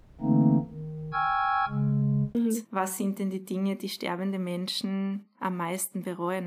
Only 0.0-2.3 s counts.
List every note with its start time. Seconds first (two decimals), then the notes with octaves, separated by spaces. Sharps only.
0.21 D3 E3 A3 A#3 C4 D#4
0.70 D#3
1.13 G5 G#5 C#6 E6 F6 G#6
1.68 C#3 G#3